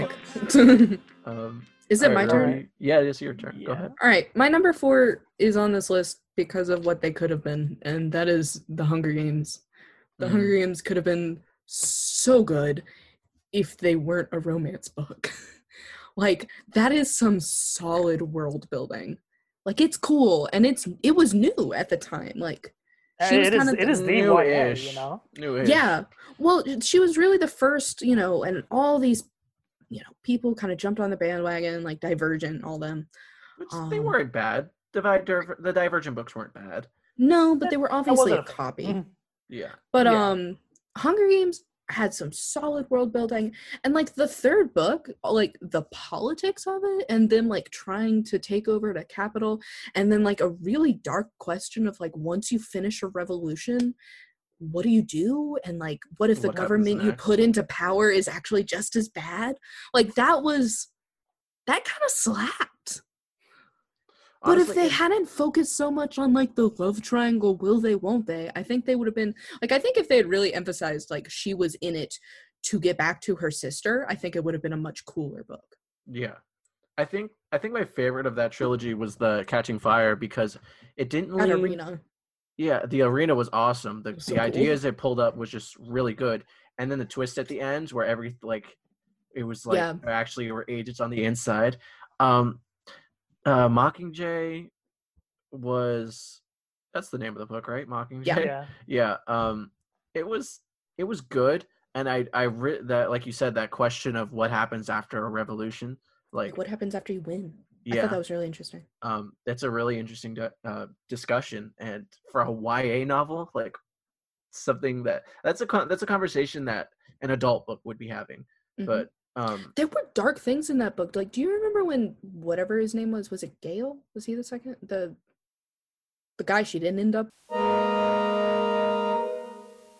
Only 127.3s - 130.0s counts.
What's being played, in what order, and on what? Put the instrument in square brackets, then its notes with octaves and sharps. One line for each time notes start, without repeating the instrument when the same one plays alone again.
[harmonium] G#3 A#3 A#4 B4 D#5 A#5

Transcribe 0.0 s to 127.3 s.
cathartic. Um, Is it all my turn? Rory- Yeah, it's your turn. Go ahead. All right, my number four is on this list because of what they could have been, and that is the Hunger Games. The Mhm. Hunger Games could have been so good if they weren't a romance book. like that is some solid world building. Like it's cool, and it's it was new at the time. Like she was it is kind of it is the YA, new-ish. you know. New yeah. Well, she was really the first, you know, and all these, you know, people kind of jumped on the bandwagon, like Divergent, all them. Which they Um, weren't bad. The, Diver- the Divergent books weren't bad. No, but they were obviously a wasn't a- copy. Mhm. Yeah. But Yeah. um Hunger Games had some solid world building and like the third book like the politics of it and them like trying to take over the capital and then like a really dark question of like once you finish a revolution what do you do and like what if the What government you put into power is actually just as bad like that was that kind of slapped but if they it- hadn't focused so much on like the love triangle, will they, won't they? I think they would have been like I think if they had really emphasized like she was in it to get back to her sister, I think it would have been a much cooler book. Yeah. I think I think my favorite of that trilogy was the Catching Fire because it didn't At Arena. Yeah, the arena was awesome. The the so cool. ideas it pulled up was just really good. And then the twist at the end where every like it was like Yeah. actually were agents on the inside. Um uh Mockingjay was that's the name of the book, right? Mockingjay. Yeah. Yeah. yeah um it was it was good and i i re- that like you said that question of what happens after a revolution like Like what happens after you win? I yeah, thought that was really interesting. um, that's a really interesting uh, discussion, and for a YA novel, like something that that's a con- that's a conversation that an adult book would be having. Mhm. But um, there were dark things in that book. Like, do you remember when whatever his name was was it Gale? Was he the second the the guy she didn't end up